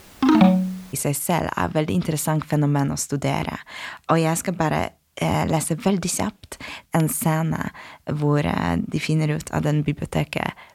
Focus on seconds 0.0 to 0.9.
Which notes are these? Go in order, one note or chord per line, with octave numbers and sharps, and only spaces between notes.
C4
D#4
A3
F#3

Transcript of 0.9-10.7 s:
i seg selv er et veldig interessant fenomen å studere. Og jeg skal bare eh, lese veldig kjapt en scene hvor eh, de finner ut at den biblioteket